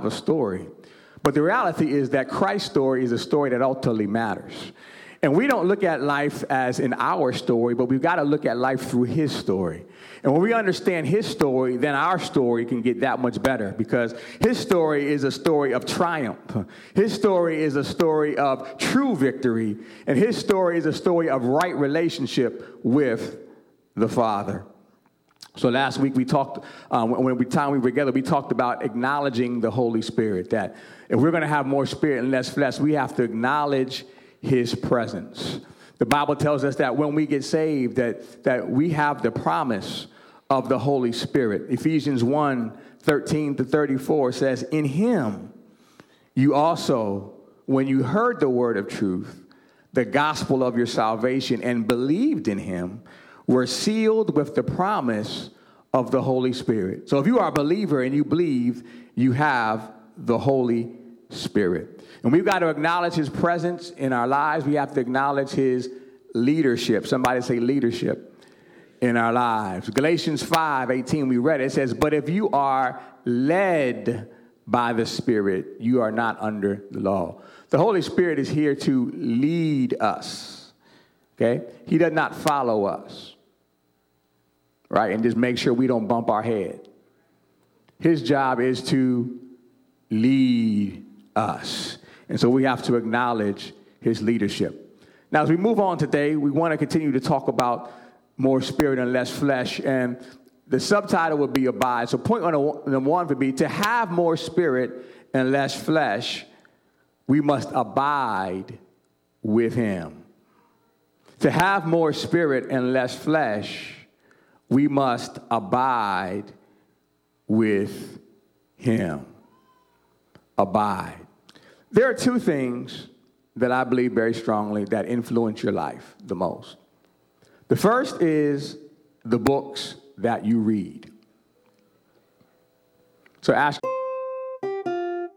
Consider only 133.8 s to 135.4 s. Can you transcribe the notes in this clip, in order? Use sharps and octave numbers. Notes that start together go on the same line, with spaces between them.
C5
G4
F4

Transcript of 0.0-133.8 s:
a story. But the reality is that Christ's story is a story that ultimately matters. And we don't look at life as in our story, but we've got to look at life through his story. And when we understand his story, then our story can get that much better because his story is a story of triumph. His story is a story of true victory. And his story is a story of right relationship with the Father. So last week we talked, um, when we time we were together, we talked about acknowledging the Holy Spirit. That if we're going to have more spirit and less flesh, we have to acknowledge His presence. The Bible tells us that when we get saved, that, that we have the promise of the Holy Spirit. Ephesians 1 13 to 34 says, In Him you also, when you heard the word of truth, the gospel of your salvation, and believed in Him, were sealed with the promise of the Holy Spirit. So if you are a believer and you believe, you have the Holy Spirit. And we've got to acknowledge his presence in our lives. We have to acknowledge his leadership. Somebody say leadership in our lives. Galatians 5 18, we read it, it says, But if you are led by the Spirit, you are not under the law. The Holy Spirit is here to lead us. Okay? He does not follow us right? And just make sure we don't bump our head. His job is to lead us. And so we have to acknowledge his leadership. Now, as we move on today, we want to continue to talk about more spirit and less flesh. And the subtitle would be Abide. So, point number one would be to have more spirit and less flesh, we must abide with him. To have more spirit and less flesh, we must abide with him. Abide. There are two things that I believe very strongly that influence your life the most. The first is the books that you read. So ask